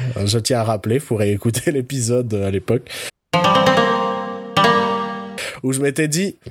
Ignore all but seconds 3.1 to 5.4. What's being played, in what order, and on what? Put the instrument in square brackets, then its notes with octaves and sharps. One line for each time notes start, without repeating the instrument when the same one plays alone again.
[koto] F3
G3
C4
C4
A#3
G3
A#3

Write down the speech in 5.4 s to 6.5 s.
où je m'étais dit,